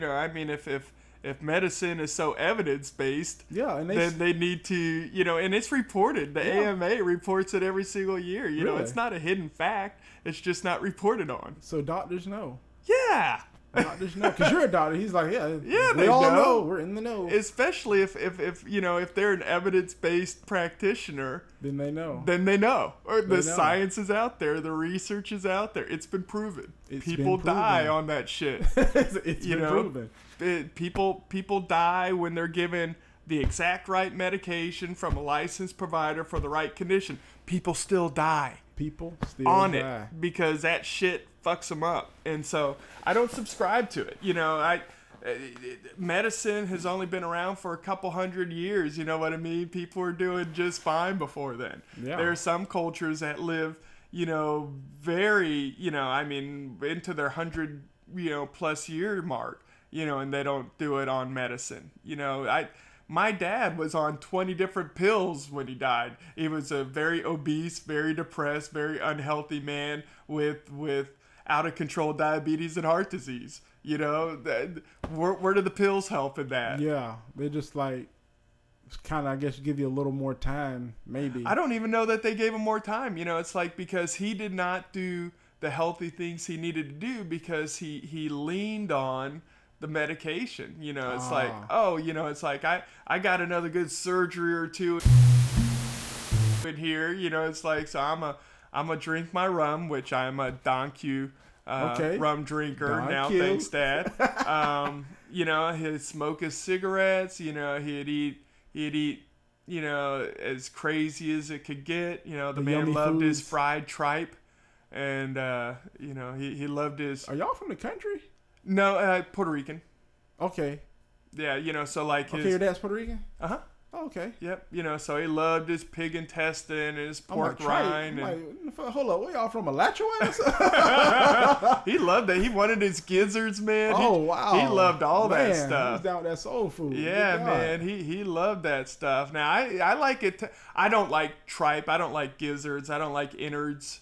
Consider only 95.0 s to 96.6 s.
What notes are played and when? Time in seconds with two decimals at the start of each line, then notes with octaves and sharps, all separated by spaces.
95.05 B2
95.57 A#3
96.32 A2